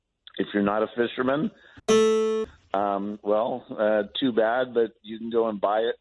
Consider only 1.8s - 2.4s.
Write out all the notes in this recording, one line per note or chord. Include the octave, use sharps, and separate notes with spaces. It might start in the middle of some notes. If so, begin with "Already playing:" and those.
A3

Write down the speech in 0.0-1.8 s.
if you're not a fisherman,